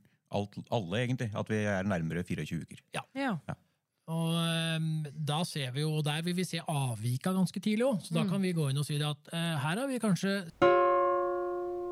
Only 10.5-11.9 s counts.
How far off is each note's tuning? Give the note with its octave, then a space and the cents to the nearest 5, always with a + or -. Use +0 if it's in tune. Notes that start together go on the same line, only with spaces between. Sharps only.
F4 +25 C#5 +0 E6 +0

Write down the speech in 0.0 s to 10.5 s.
alt, alle, egentlig. At vi er nærmere 24 uker. Ja. ja. Og um, da ser vi jo, Der vil vi se avvika ganske tidlig òg. Så da kan vi gå inn og si det at uh, her har vi kanskje